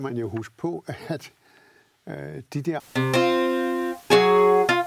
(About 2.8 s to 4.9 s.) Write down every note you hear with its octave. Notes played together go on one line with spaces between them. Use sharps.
C3
C4 F4
F#3 F#4 G#4
F4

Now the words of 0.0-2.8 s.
man jo huske på, at øh, de der